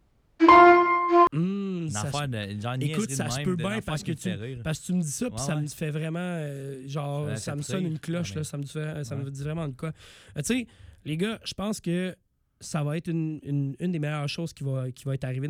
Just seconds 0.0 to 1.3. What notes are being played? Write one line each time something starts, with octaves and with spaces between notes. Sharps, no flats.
E4
F4 C6
F4